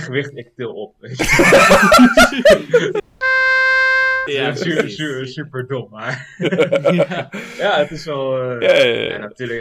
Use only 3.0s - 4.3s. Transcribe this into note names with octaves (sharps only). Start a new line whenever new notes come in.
C5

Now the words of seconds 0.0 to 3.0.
gewicht, ik til op. Weet je.